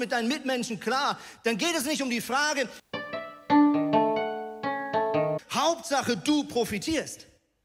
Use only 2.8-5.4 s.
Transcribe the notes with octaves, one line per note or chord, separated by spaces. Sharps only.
D5
E5
D4
D#3
A3
F#5
C#4
A3
D#3